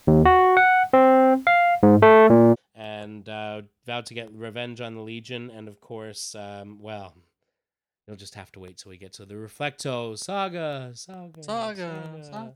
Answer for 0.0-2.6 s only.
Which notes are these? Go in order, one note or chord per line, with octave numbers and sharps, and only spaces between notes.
D#2
F#4
F#5
C4
F5
G#2
A3
A#2